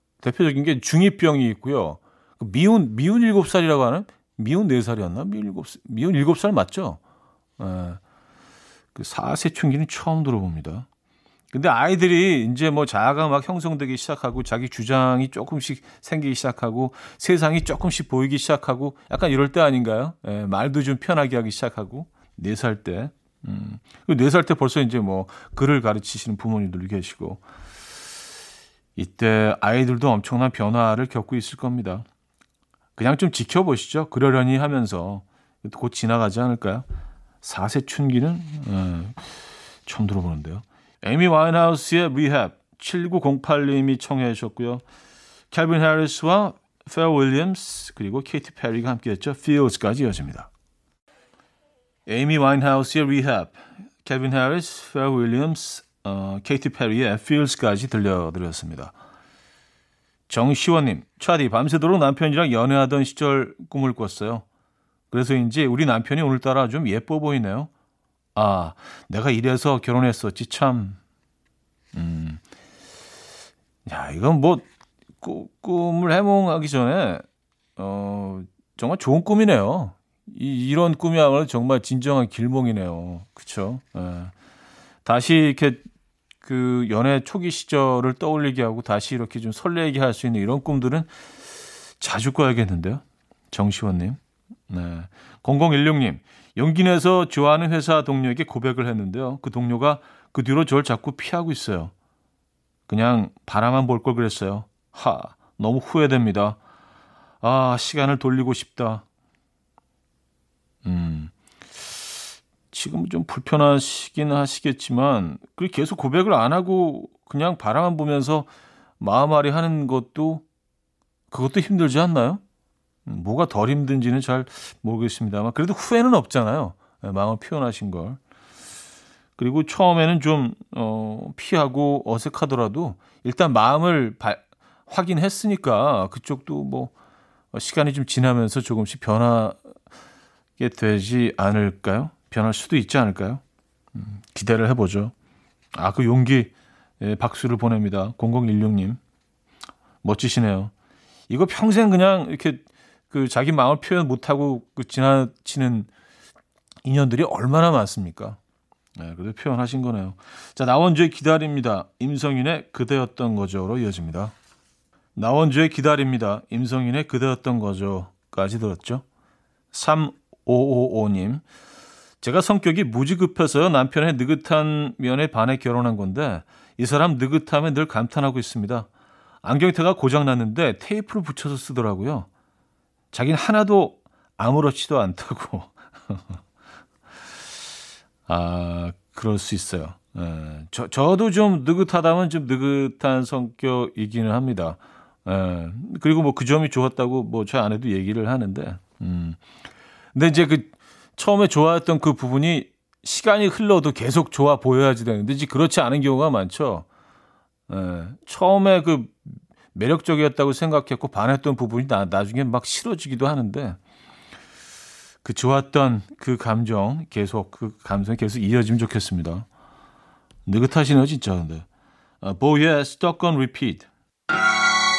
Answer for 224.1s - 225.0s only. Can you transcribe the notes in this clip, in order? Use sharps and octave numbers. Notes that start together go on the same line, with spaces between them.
A2 F#3 C#6 F6 B6 C#7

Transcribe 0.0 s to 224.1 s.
대표적인 게 중2병이 있고요. 그 미운, 미운 7살이라고 하는? 미운 4살이었나? 미운 7살, 미운 7살 맞죠? 예. 그 사세춘기는 처음 들어봅니다. 근데 아이들이 이제 뭐 자아가 막 형성되기 시작하고 자기 주장이 조금씩 생기기 시작하고 세상이 조금씩 보이기 시작하고 약간 이럴 때 아닌가요? 예, 말도 좀 편하게 하기 시작하고 네살 때. 음. 네살 때 벌써 이제 뭐 글을 가르치시는 부모님들도 계시고 이때 아이들도 엄청난 변화를 겪고 있을 겁니다. 그냥 좀 지켜보시죠. 그러려니 하면서 곧 지나가지 않을까요? 4세 춘기는 예, 처음 들어보는데요. 에이미 와인하우스의 Rehab 7908님이 청해 주셨고요. 캘빈 해리스와 퍼렐 윌리엄스 그리고 케이티 페리가 함께했죠. Feels까지 이어집니다. 에이미 와인하우스의 Rehab, 캘빈 해리스, 퍼렐 윌리엄스, 어, 케이티 페리의 Feels까지 들려드렸습니다. 정시원님, 차디 밤새도록 남편이랑 연애하던 시절 꿈을 꿨어요. 그래서인지 우리 남편이 오늘따라 좀 예뻐 보이네요. 아, 내가 이래서 결혼했었지, 참. 음. 야, 이건 뭐, 꾸, 꿈을 해몽하기 전에, 어, 정말 좋은 꿈이네요. 이, 이런 꿈이야말로 정말 진정한 길몽이네요. 그쵸? 예. 다시 이렇게 그 연애 초기 시절을 떠올리게 하고 다시 이렇게 좀 설레게 할수 있는 이런 꿈들은 자주 꿔야겠는데요. 정시원님. 네. 0016님. 용기 내서 좋아하는 회사 동료에게 고백을 했는데요. 그 동료가 그 뒤로 저를 자꾸 피하고 있어요. 그냥 바라만 볼걸 그랬어요. 하, 너무 후회됩니다. 아, 시간을 돌리고 싶다. 지금 좀 불편하시긴 하시겠지만, 그 계속 고백을 안 하고 그냥 바라만 보면서 마음앓이 하는 것도 그것도 힘들지 않나요? 뭐가 덜 힘든지는 잘 모르겠습니다만 그래도 후회는 없잖아요. 예, 마음을 표현하신 걸. 그리고 처음에는 좀 어, 피하고 어색하더라도 일단 마음을 바, 확인했으니까 그쪽도 뭐 시간이 좀 지나면서 조금씩 변하게 되지 않을까요? 변할 수도 있지 않을까요? 음, 기대를 해보죠. 아, 그 용기 예, 박수를 보냅니다. 0016님. 멋지시네요. 이거 평생 그냥 이렇게 그 자기 마음을 표현 못하고 그 지나치는 인연들이 얼마나 많습니까? 네, 그래도 표현하신 거네요. 자, 나원주의 기다립니다. 임성윤의 그대였던 거죠로 이어집니다. 나원주의 기다립니다. 임성윤의 그대였던 거죠까지 들었죠. 3555님. 제가 성격이 무지 급해서요. 남편의 느긋한 면에 반해 결혼한 건데 이 사람 느긋함에 늘 감탄하고 있습니다. 안경테가 고장났는데 테이프를 붙여서 쓰더라고요. 자기는 하나도 아무렇지도 않다고. 아, 그럴 수 있어요. 예, 저, 저도 좀 느긋하다면 좀 느긋한 성격이기는 합니다. 예, 그리고 뭐그 점이 좋았다고 뭐저 아내도 얘기를 하는데, 음. 근데 이제 그 처음에 좋아했던 그 부분이 시간이 흘러도 계속 좋아 보여야지 되는데, 그렇지 않은 경우가 많죠. 예, 처음에 그 매력적이었다고 생각했고 반했던 부분이 나, 나중에 막 싫어지기도 하는데 그 좋았던 그 감정 계속 그 감성이 계속 이어지면 좋겠습니다. 느긋하시네요 진짜 근데 아, 보이의 Stuck on Repeat